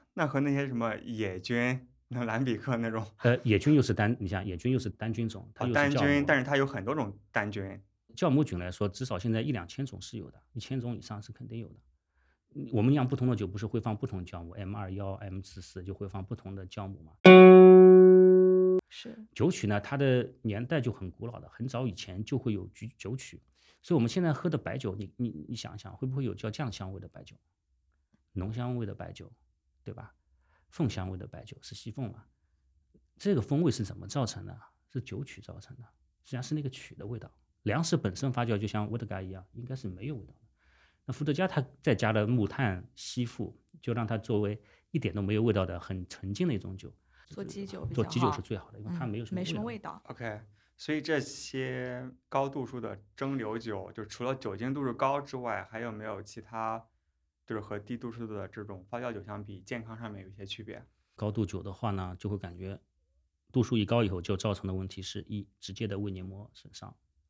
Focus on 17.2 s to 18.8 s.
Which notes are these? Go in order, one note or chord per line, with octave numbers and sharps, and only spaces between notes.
F#3